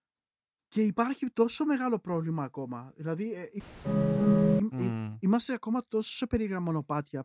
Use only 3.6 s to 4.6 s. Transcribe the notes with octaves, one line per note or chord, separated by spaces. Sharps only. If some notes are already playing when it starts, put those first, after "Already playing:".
C#3 E3 G#3
C#3 E3 G#3